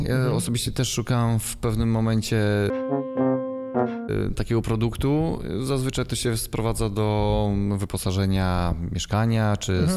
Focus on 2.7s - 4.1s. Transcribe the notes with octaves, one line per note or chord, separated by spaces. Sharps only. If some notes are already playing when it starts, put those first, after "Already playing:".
Already playing: C4
C#3
C3 C4
B2 A#3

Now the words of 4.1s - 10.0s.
takiego produktu. Zazwyczaj to się sprowadza do wyposażenia mieszkania, czy mhm.